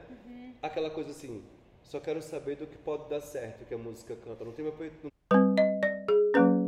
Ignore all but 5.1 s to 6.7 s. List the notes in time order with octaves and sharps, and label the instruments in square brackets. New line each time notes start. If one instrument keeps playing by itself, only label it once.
[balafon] G3 C4 B4
D#5
D5
G#4
F#3 A#3 C#4 B4